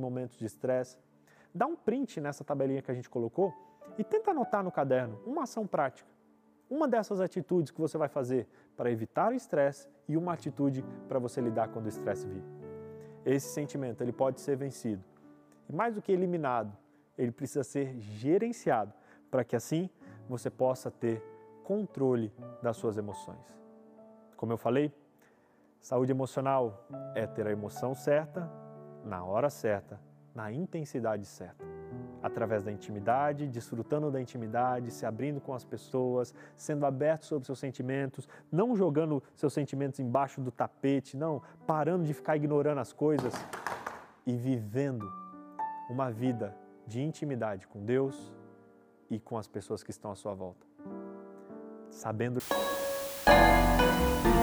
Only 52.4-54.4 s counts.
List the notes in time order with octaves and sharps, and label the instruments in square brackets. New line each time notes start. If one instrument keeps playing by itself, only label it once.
[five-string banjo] C#5
[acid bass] F#1 [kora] E3 B3 D4 [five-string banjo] F4 D5 G#5
[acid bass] F#3 [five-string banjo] B4
[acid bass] C2
[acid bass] E1 [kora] F3 A#3